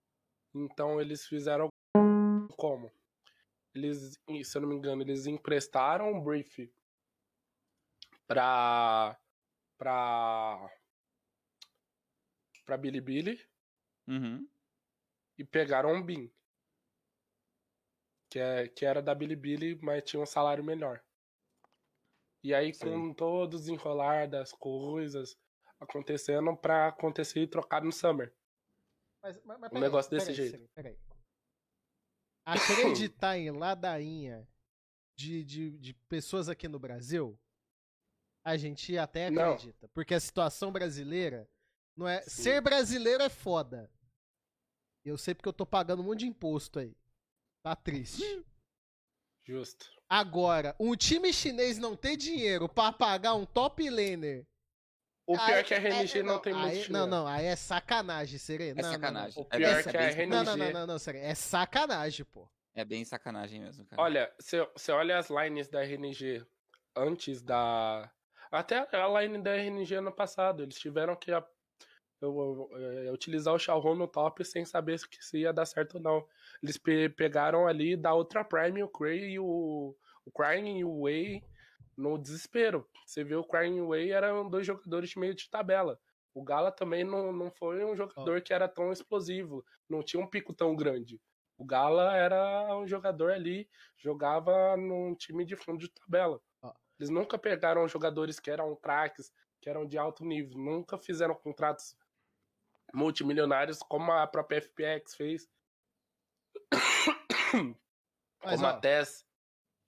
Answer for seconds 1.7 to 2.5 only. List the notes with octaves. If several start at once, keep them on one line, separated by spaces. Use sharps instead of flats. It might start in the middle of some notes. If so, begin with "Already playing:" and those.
G#3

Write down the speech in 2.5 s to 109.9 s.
como? Eles, se eu não me engano, eles emprestaram um brief pra. pra. pra Bilibili Uhum. e pegaram um BIM. Que, é, que era da Bilibili, mas tinha um salário melhor. E aí, Sim. com todo o desenrolar das coisas acontecendo pra acontecer e trocar no Summer. Mas, mas, mas Um negócio desse peraí, jeito. Peraí. Acreditar em ladainha de, de, de pessoas aqui no Brasil, a gente até Não. acredita. Porque a situação brasileira não é. Sim. Ser brasileiro é foda. Eu sei porque eu tô pagando um monte de imposto aí. Tá triste. Justo. Agora, um time chinês não ter dinheiro pra pagar um top laner. O pior aí- é que a RNG é- não, tem muito aí- dinheiro. Não, não, aí é sacanagem, Serena. É sacanagem. O É pior é que é a RNG... Não, não, não, não, não, Serena. É sacanagem, pô. É bem sacanagem mesmo, cara. Olha, você olha as lines da RNG antes da. Até a line da RNG ano passado. Eles tiveram que a- eu- eu- é, utilizar o Xiaohou no top sem saber se- se ia dar certo ou não. Eles pe- pegaram ali da outra Prime o Cray e o. O Crying e o Wei no desespero. Você vê o Crying Wei eram dois jogadores de meio de tabela. O Gala também não, não foi um jogador que era tão explosivo. Não tinha um pico tão grande. O Gala era um jogador ali, jogava num time de fundo de tabela. Eles nunca pegaram jogadores que eram craques, que eram de alto nível. Nunca fizeram contratos multimilionários como a própria FPX fez. Mas, como ó, a TES.